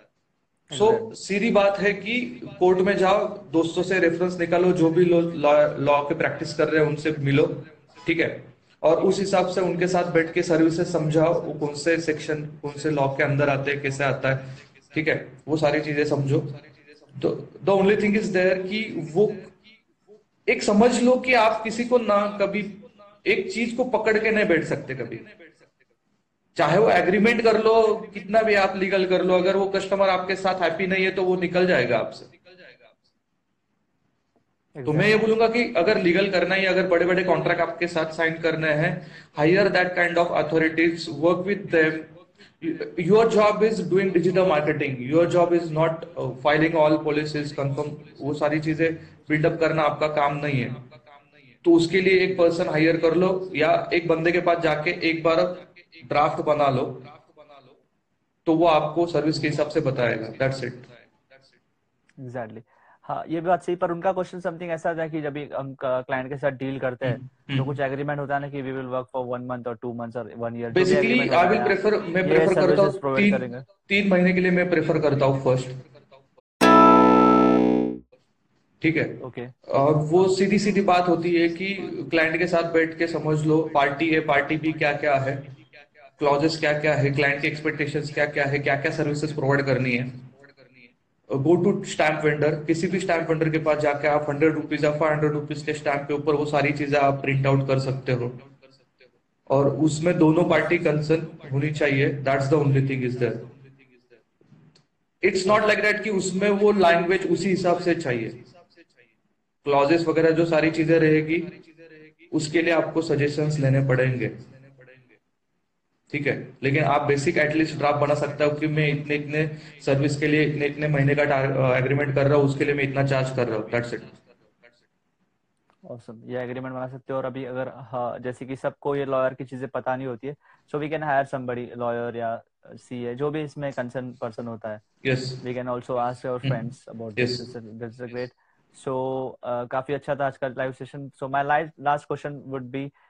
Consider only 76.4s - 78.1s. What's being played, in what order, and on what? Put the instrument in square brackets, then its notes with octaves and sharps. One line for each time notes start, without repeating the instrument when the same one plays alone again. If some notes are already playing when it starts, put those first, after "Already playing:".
[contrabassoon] B1 [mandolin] E4 A4 B4